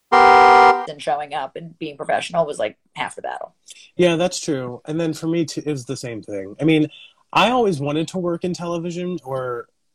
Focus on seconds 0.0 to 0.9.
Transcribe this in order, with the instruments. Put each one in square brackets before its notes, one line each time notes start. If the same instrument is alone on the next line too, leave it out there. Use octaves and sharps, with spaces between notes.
[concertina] B3 G4 A#4 C6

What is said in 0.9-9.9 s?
and showing up and being professional was like half the battle. Yeah, that's true. And then for me, too, it was the same thing. I mean, I always wanted to work in television or